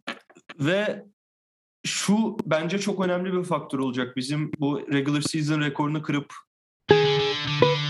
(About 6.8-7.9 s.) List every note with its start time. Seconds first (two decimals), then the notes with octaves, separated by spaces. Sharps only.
6.90 D#3 G#4
7.05 D3
7.20 D3
7.48 D3
7.62 D3 B4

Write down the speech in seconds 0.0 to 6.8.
ve şu bence çok önemli bir faktör olacak. Bizim bu regular season rekorunu kırıp